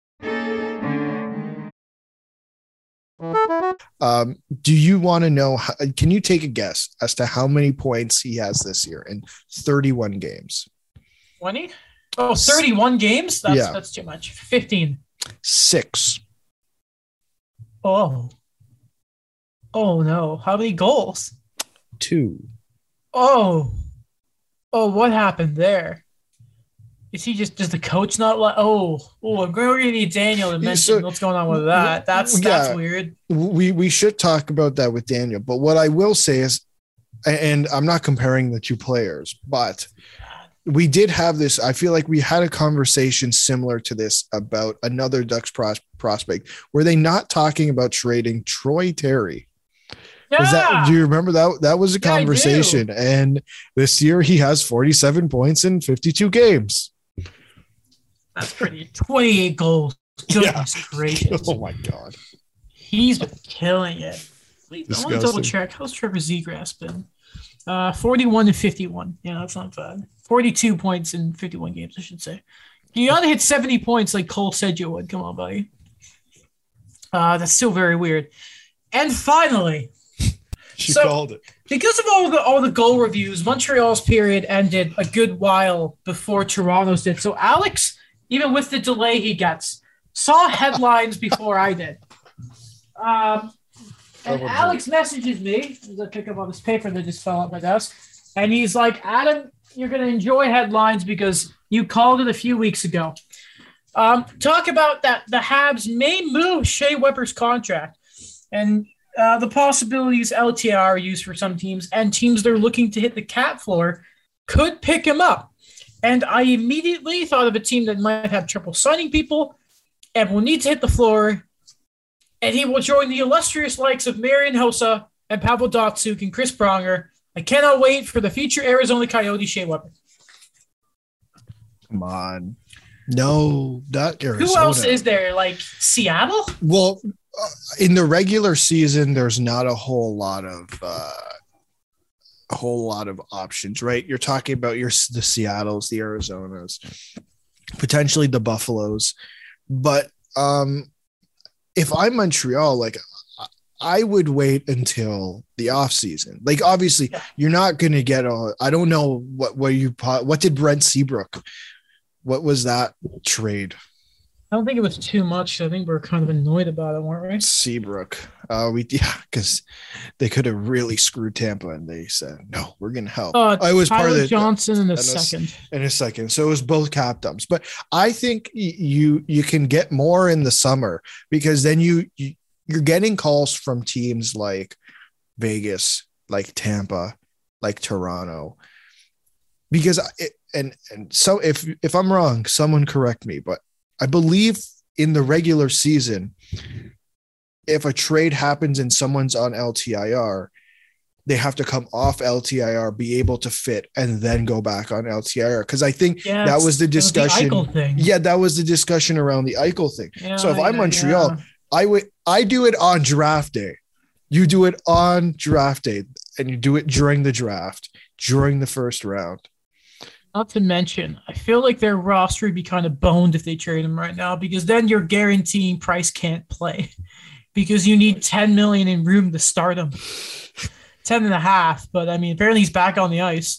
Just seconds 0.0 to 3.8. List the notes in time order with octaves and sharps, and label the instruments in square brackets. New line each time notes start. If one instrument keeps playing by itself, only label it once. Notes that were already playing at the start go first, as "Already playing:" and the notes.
[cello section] A#3 C#4 D#4 G#4 A4
D3 A3 C#4 D4
D#3 G#3
[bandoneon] E3
A4
E4
F#4